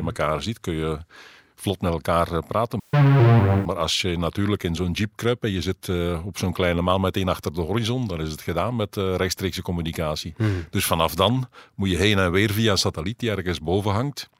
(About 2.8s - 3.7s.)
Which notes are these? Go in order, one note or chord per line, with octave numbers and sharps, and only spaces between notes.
D3
C#3
A#2
G2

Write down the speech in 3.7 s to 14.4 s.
Maar als je natuurlijk in zo'n jeep kruipt en je zit eh, op zo'n kleine maan meteen achter de horizon, dan is het gedaan met rechtstreekse communicatie. Mhm. Dus vanaf dan moet je heen en weer via een satelliet die ergens boven hangt.